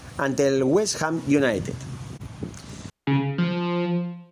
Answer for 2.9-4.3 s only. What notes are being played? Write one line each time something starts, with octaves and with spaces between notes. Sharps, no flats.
C#3
F3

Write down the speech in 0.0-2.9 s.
ante el West Ham United.